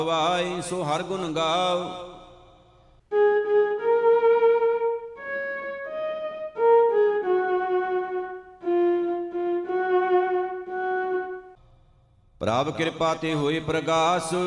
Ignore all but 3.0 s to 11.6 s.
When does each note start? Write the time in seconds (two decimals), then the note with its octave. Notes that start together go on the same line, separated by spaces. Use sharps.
3.12 G#4
3.47 G#4
3.81 A#4
5.19 C#5
5.87 D#5
6.57 A#4
6.91 G#4
7.25 F#4
8.63 F4
9.32 F4
9.67 F#4
10.70 F#4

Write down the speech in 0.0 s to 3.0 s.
ਗਵਾਏ ਸੋ ਹਰ ਗੁਣ ਗਾਓ